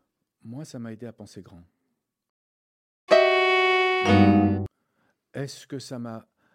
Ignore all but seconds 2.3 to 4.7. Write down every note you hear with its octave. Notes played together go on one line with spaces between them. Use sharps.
F#4 G4 D#5 E5
G2 G#3 B3 D#4 A#4 F5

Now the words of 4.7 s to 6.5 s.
Est-ce que ça m'a,